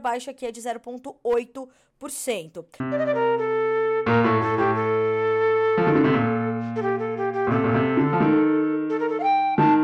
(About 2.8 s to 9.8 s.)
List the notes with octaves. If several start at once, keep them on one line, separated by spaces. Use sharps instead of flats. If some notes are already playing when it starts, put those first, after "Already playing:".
Already playing: C3
D5
D#5
D5
A#4
A4
A#2 A#4
A2 A4
A2 A4
A2 G4
A4
F3
D#3
D3
C3
A#2
A4
G4
A4
G4
G4
A#2
C3 A4
A#2
C3
D3
F3
D#3
A4
A#4
A4
F5
G5
D#3 A5